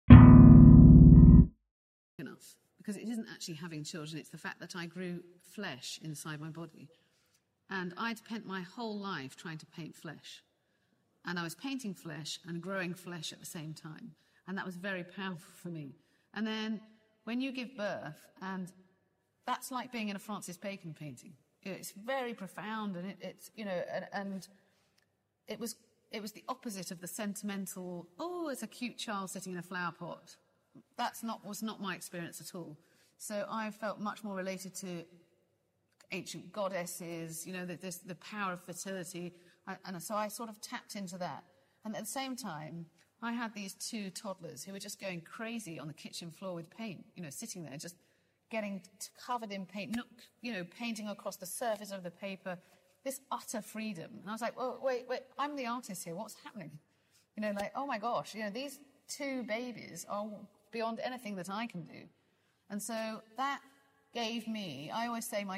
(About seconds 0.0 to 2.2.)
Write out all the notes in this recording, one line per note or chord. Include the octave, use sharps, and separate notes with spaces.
D1 A1 D#2 B3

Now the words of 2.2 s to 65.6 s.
enough because it isn't actually having children, it's the fact that I grew flesh inside my body. And I'd spent my whole life trying to paint flesh. And I was painting flesh and growing flesh at the same time. And that was very powerful for me. And then when you give birth, and that's like being in a Francis Bacon painting. You know, it's very profound, and it, it's you know, and, and, it was it was the opposite of the sentimental. Oh, it's a cute child sitting in a flower pot. That's not was not my experience at all. So I felt much more related to ancient goddesses, you know, the, this, the power of fertility, and so I sort of tapped into that. And at the same time, I had these two toddlers who were just going crazy on the kitchen floor with paint, you know, sitting there just getting covered in paint, you know, painting across the surface of the paper. This utter freedom. And I was like, oh, wait, wait, I'm the artist here. What's happening? You know, like, oh my gosh, you know, these two babies are beyond anything that I can do. And so that gave me, I always say my